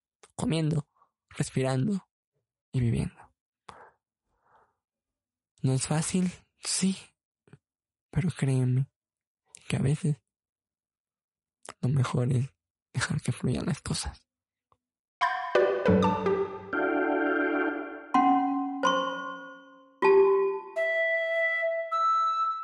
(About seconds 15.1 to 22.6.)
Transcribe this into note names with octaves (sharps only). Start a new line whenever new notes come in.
F5 F#5 B5 C6 G6 A6
F#4 G4 B4 D5
G2 F#3 A4 B4
A5 D6
G4
D4 E4 F#4 A4 F5 G5
C#4 F#5 C6
C5 C6 C#6
F4 G4 A5
E5
E6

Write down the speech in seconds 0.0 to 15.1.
Comiendo, respirando y viviendo. ¿No es fácil? Sí. Pero créeme que a veces lo mejor es dejar que fluyan las cosas.